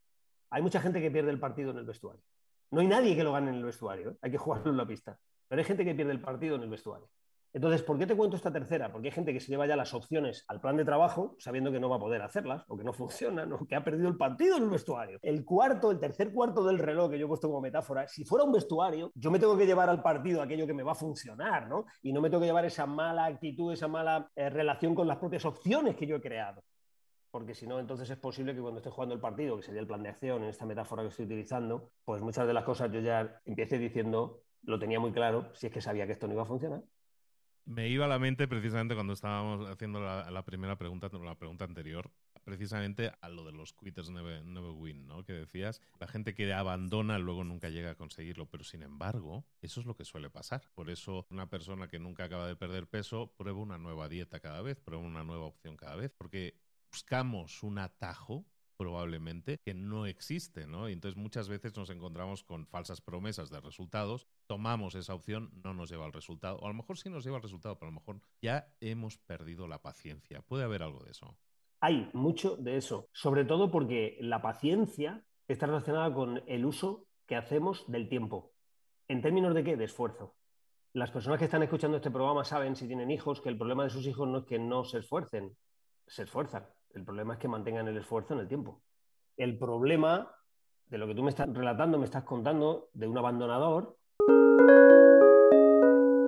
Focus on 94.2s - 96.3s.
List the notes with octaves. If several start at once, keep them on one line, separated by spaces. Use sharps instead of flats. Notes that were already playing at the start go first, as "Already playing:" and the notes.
Already playing: G#4
C#4 A#4
C#4 B4
C#5
B4
E4 C#5
G#4
C#4 D#5
C#4 B4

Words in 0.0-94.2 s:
Hay mucha gente que pierde el partido en el vestuario. No hay nadie que lo gane en el vestuario. ¿eh? Hay que jugarlo en la pista. Pero hay gente que pierde el partido en el vestuario. Entonces, ¿por qué te cuento esta tercera? Porque hay gente que se lleva ya las opciones al plan de trabajo sabiendo que no va a poder hacerlas o que no funcionan o que ha perdido el partido en el vestuario. El cuarto, el tercer cuarto del reloj que yo he puesto como metáfora, si fuera un vestuario, yo me tengo que llevar al partido aquello que me va a funcionar, ¿no? Y no me tengo que llevar esa mala actitud, esa mala eh, relación con las propias opciones que yo he creado. Porque si no, entonces es posible que cuando esté jugando el partido, que sería el plan de acción en esta metáfora que estoy utilizando, pues muchas de las cosas yo ya empiece diciendo, lo tenía muy claro, si es que sabía que esto no iba a funcionar. Me iba a la mente precisamente cuando estábamos haciendo la, primera pregunta, la pregunta anterior, precisamente a lo de los quitters never, win, ¿no? Que decías, la gente que abandona luego nunca llega a conseguirlo, pero sin embargo, eso es lo que suele pasar. Por eso una persona que nunca acaba de perder peso prueba una nueva dieta cada vez, prueba una nueva opción cada vez, porque buscamos un atajo probablemente que no existe, ¿no? Y entonces muchas veces nos encontramos con falsas promesas de resultados, tomamos esa opción, no nos lleva al resultado, o a lo mejor sí nos lleva al resultado, pero a lo mejor ya hemos perdido la paciencia. ¿Puede haber algo de eso? Hay mucho de eso, sobre todo porque la paciencia está relacionada con el uso que hacemos del tiempo. ¿En términos de qué? De esfuerzo. Las personas que están escuchando este programa saben, si tienen hijos, que el problema de sus hijos no es que no se esfuercen, se esfuerzan. El problema es que mantengan el esfuerzo en el tiempo. El problema de lo que tú me estás relatando, me estás contando de un abandonador,